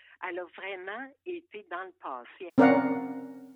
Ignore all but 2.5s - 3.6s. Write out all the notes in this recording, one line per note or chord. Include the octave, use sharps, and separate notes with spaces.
C4 C#4 A#4 D5 F5 F#5